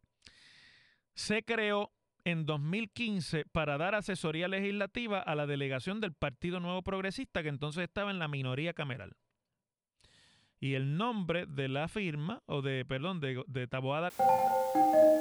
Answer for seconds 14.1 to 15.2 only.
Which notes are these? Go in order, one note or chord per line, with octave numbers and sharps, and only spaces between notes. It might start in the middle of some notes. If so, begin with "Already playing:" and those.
C5 G5
A5
G5
C5
D#4 G5
D#5
D#4